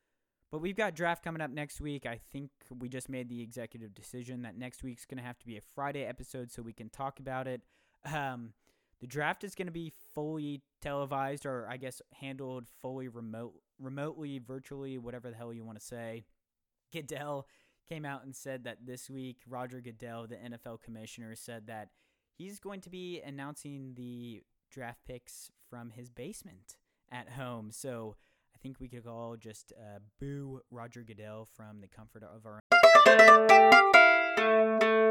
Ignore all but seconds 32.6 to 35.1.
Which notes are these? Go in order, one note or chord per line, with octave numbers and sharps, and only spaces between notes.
F5
E5
D5
A3 C5
E5
D5
G4 E5
F5
E4 F5
A3
A3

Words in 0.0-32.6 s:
But we've got draft coming up next week. I think we just made the executive decision that next week's going to have to be a Friday episode so we can talk about it. Um, the draft is going to be fully televised, or I guess handled fully remote, remotely, virtually, whatever the hell you want to say. Goodell came out and said that this week, Roger Goodell, the NFL commissioner, said that he's going to be announcing the draft picks from his basement at home. So I think we could all just uh, boo Roger Goodell from the comfort of our